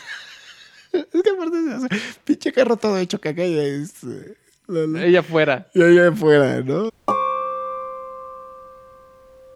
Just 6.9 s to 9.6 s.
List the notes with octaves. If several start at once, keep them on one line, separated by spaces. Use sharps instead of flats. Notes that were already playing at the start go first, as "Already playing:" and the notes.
C5 C#6 D6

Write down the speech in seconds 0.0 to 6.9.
que aparte, pinche carro todo hecho caca y es. Eh, ella fuera. Y ella fuera, ¿no?